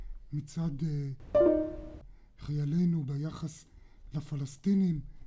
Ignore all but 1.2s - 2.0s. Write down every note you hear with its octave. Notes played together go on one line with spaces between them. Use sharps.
D5
F4
D#4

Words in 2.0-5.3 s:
חיילינו ביחס לפלסטינים,